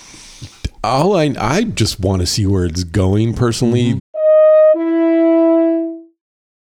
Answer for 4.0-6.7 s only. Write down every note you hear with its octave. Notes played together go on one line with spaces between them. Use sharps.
D#5
E4